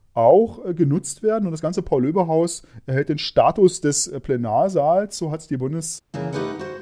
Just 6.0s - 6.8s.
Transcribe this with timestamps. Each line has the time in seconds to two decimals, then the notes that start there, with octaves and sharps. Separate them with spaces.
6.14 C#3 E3 A#3
6.33 A3 D#4 G4 B4 D#5 F#5
6.59 F#4 C5